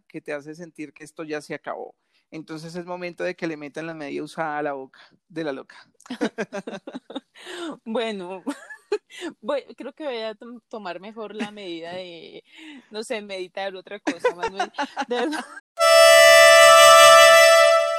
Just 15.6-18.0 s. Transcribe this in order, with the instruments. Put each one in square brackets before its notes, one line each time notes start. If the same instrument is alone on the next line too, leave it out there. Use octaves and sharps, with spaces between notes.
[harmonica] D5 E5